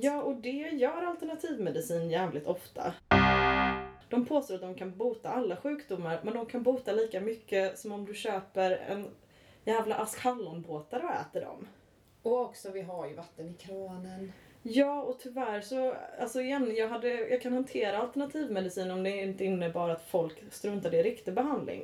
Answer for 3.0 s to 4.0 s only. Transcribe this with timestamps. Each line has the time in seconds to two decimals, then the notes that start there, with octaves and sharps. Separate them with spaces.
3.11 C2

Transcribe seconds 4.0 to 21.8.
De påstår att de kan bota alla sjukdomar, men de kan bota lika mycket som om du köper en jävla ask hallonbåtar och äter dem. Och också, vi har ju vatten i kranen. Ja, och tyvärr så, alltså igen, jag, hade, jag kan hantera alternativmedicin om det inte innebar att folk struntade i riktig behandling.